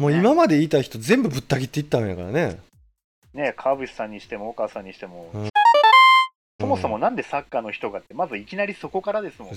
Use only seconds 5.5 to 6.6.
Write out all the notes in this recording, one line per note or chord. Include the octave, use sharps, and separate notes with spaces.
G#5
A#5
D5
A5
C6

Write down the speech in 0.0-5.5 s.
もう今までいた人全部ぶった切っていったんやからね。ね、川淵さんにしても、岡さんにしても、うん。